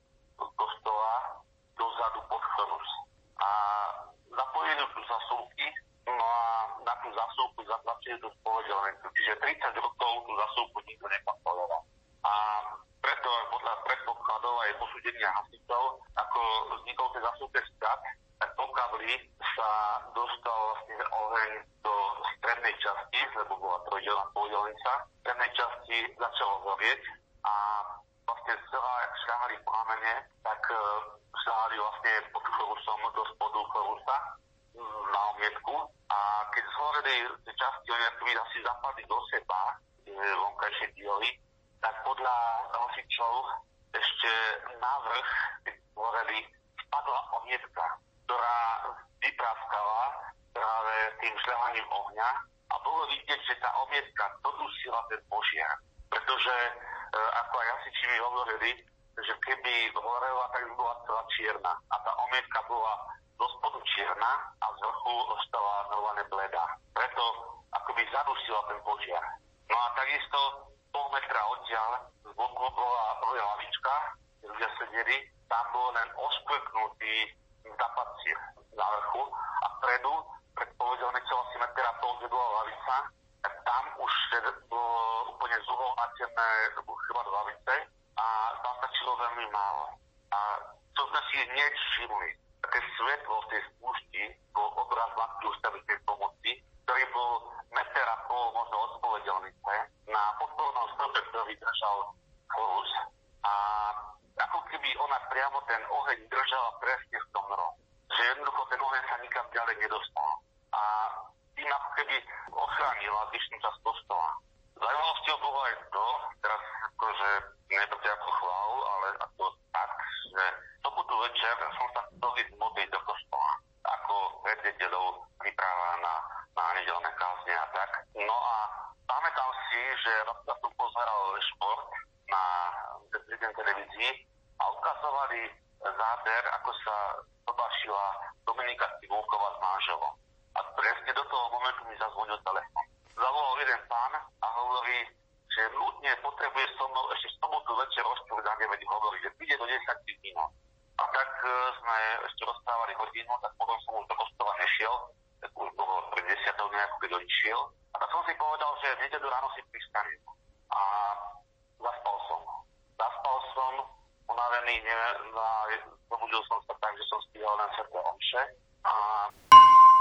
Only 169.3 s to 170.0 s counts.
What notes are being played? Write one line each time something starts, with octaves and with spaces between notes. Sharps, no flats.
C6